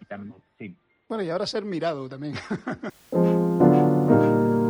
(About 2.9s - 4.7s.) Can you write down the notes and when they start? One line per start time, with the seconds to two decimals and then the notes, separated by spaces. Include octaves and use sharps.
3.12 F3 G#3 C4
3.60 D3 F#3 B3 D4 F4
4.08 A#2 G3 A#3 D#4